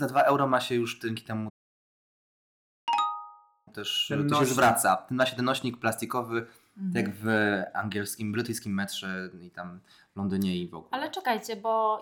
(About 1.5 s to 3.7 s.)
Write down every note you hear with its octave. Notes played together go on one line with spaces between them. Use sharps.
A#5
G#5
D#6